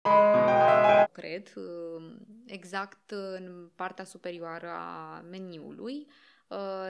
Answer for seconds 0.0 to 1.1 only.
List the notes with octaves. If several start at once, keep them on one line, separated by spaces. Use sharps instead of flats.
G#3 B5
B2
G5
G#3
E5
G#5
G#3 G5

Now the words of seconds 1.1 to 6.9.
cred, uh, exact în partea superioară a meniului. Uh,